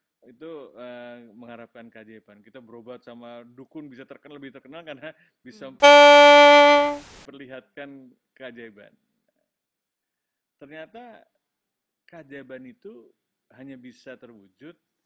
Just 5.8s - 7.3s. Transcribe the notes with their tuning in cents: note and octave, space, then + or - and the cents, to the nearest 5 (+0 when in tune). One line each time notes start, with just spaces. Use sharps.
D4 -20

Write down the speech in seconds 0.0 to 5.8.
itu eh, mengharapkan keajaiban. Kita berobat sama dukun bisa terkenal lebih terkenal karena bisa Hmm.